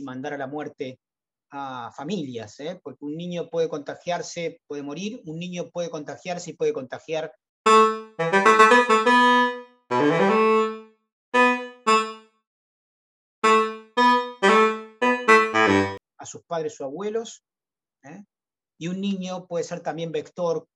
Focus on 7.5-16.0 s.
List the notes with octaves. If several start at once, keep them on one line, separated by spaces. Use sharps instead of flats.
A3
E3
G3
A3
A3
B3
A3
B3
B2
D3
E3
G3
A3
B3
A3
A3
B3
G3
A3
B3
A3
A2
G2